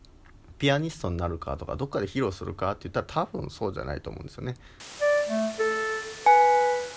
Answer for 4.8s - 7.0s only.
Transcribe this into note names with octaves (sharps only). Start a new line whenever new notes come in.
D5
A3
A4
B4 G#5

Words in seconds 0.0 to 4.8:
ピアニストになるかとかどっかで披露するかって言ったら多分そうじゃないと思うんですよね。